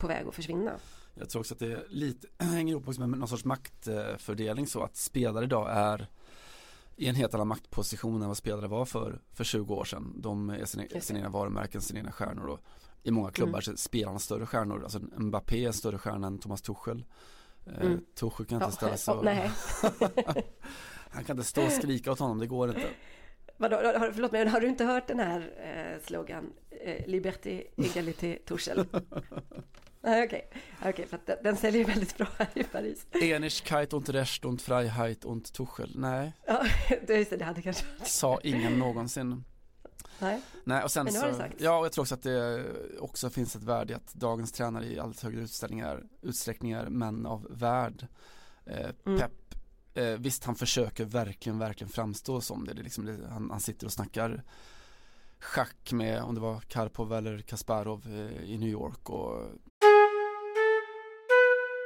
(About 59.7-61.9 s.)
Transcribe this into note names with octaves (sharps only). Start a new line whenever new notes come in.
G#4
A4
B4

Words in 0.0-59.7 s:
på väg att försvinna. Jag tror också att det lite hänger ihop också med någon sorts maktfördelning så att spelare idag är i en helt annan maktposition än vad spelare var för, för 20 år sedan. De är sina, sina egna varumärken, sina egna stjärnor och i många klubbar Mm. så är spelarna större stjärnor. Alltså Mbappé är större stjärna än Thomas Tuchel. Eh, Mm. Tuchel kan inte ställa sig oh, han kan inte stå och skrika åt honom, det går inte. Vadå, har, förlåt mig, har du inte hört den här eh, slogan? Eh, Liberté, égalité, Tuchel. Okej. Okej, för att den, säljer väldigt bra här i Paris. Enigkeit und Recht und Freiheit und Tuchel. Nej, Ja, det, just det, det hade kanske varit... sa ingen någonsin. Nej. Nej, och sen Men nu har så, det sagts. ja, och jag tror också att det också finns ett värde i att dagens tränare i allt högre utställningar, utsträckning är män av värld. Eh, Mm. Pep, eh, visst han försöker verkligen, verkligen framstå som det. det, är liksom det han, han sitter och snackar schack med, om det var Karpov eller Kasparov eh, i New York och